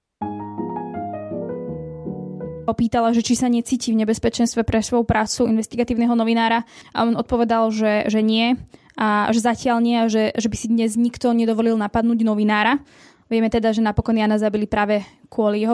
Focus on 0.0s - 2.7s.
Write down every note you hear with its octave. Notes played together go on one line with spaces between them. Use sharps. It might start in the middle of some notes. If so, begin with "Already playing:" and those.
G#2 G#5
A#5
F3 G#3 B3 A#5
A#5
G#5
G#2 F5
D#5
F3 G#3 B3 D5
A#4
B4
D#2
D3 F#3 A#3
D#2 B4